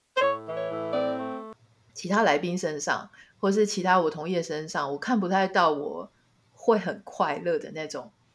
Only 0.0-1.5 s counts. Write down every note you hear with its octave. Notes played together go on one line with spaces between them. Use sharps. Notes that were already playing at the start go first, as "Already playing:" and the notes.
C5
A2 C#5
E3
C#5
A2
C4 D5
A3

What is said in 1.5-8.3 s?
其他来宾身上，或是其他我同业身上，我看不太到我会很快乐的那种。